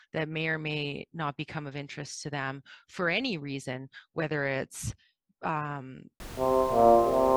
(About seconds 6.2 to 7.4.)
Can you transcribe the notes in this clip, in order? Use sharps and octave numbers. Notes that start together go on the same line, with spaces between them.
C3
A#2
C3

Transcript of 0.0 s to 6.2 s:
that may or may not become of interest to them for any reason, whether it's um,